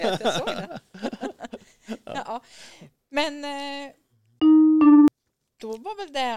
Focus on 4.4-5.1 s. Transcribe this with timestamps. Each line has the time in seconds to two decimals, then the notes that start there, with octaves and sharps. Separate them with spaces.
4.41 D#4
4.81 D4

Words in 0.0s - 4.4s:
vet. Jag såg det. ja. Men eh,